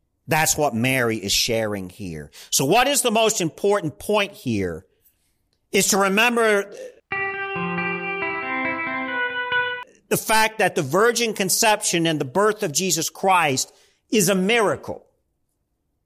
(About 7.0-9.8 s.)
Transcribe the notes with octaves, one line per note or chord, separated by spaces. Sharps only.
G4
G4
F3
G4
G4
E4
C4
E4
C4
B4
B4
B4